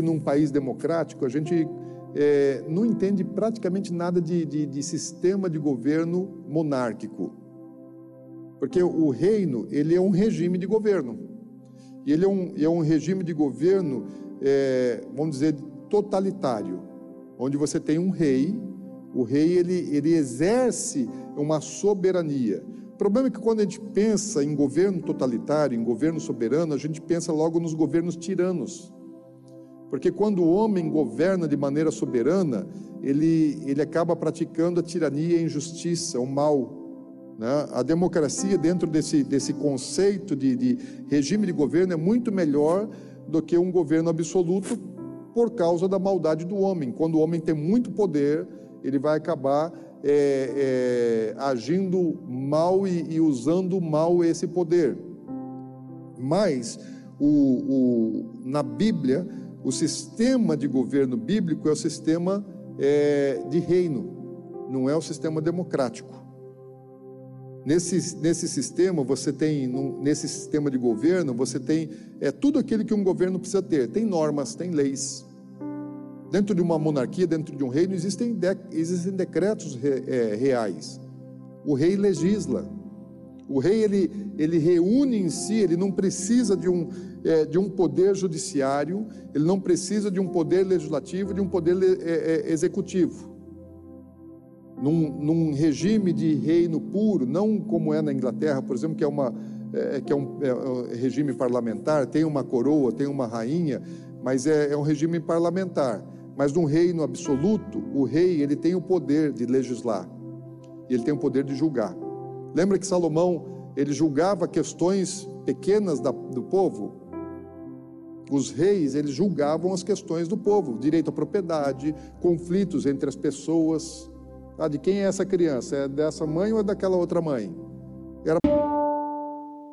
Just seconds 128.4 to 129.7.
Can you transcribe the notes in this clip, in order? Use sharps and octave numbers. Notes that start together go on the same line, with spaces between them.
D4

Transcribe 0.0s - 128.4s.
num país democrático, a gente é, não entende praticamente nada de, de, de sistema de governo monárquico. Porque o reino, ele é um regime de governo. E ele é um, é um regime de governo, é, vamos dizer, totalitário, onde você tem um rei, o rei ele, ele exerce uma soberania. O problema é que quando a gente pensa em governo totalitário, em governo soberano, a gente pensa logo nos governos tiranos. Porque quando o homem governa de maneira soberana, ele, ele acaba praticando a tirania a injustiça, o mal. Né? A democracia, dentro desse, desse conceito de, de regime de governo, é muito melhor do que um governo absoluto por causa da maldade do homem. Quando o homem tem muito poder, ele vai acabar é, é, agindo mal e, e, usando mal esse poder. Mas o, o, na Bíblia, o sistema de governo bíblico é o sistema é, de reino, não é o sistema democrático. Nesse, nesse sistema, você tem, nesse sistema de governo, você tem é, tudo aquilo que um governo precisa ter. Tem normas, tem leis. Dentro de uma monarquia, dentro de um reino, existem, de, existem decretos re, é, reais. O rei legisla. O rei, ele, ele reúne em si, ele não precisa de um, é, de um poder judiciário, ele não precisa de um poder legislativo, de um poder é, é, executivo num, num, regime de reino puro, não como é na Inglaterra, por exemplo, que é, uma, é, que é, um, é um regime parlamentar, tem uma coroa, tem uma rainha, mas é, é um regime parlamentar. Mas num reino absoluto, o rei ele tem o poder de legislar e ele tem o poder de julgar. Lembra que Salomão ele julgava questões pequenas da, do povo? Os reis eles julgavam as questões do povo, direito à propriedade, conflitos entre as pessoas, ah, de quem é essa criança? É dessa mãe ou é daquela outra mãe? Era